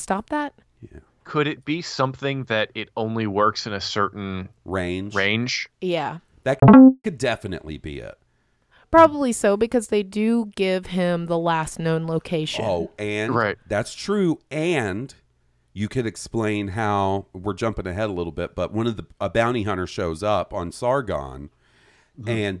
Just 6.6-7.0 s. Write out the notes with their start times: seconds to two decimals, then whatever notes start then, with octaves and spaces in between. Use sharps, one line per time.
6.62 C3
6.68 G#3
6.73 C4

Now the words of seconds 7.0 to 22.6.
could definitely be it. Probably so because they do give him the last known location. Oh, and Right. that's true. And you could explain how we're jumping ahead a little bit, but one of the a bounty hunter shows up on Sorgan, mm-hmm. and